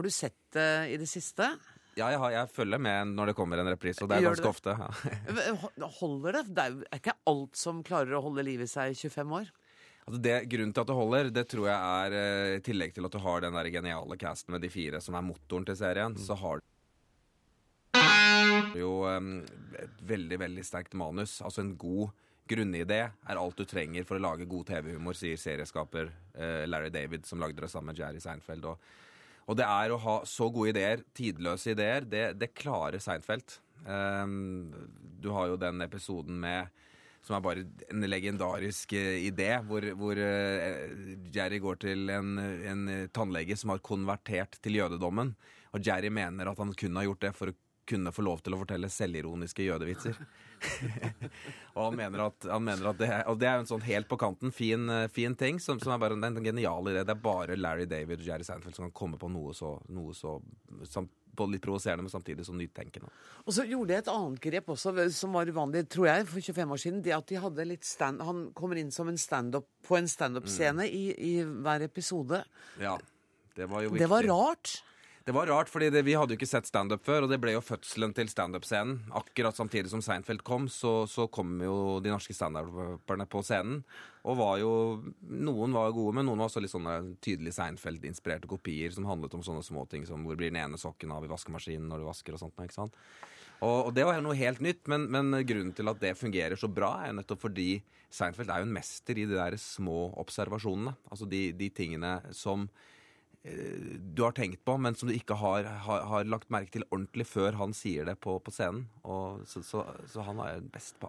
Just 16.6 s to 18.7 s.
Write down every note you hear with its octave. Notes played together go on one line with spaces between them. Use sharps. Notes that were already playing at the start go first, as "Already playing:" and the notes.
B3
D#3
G#3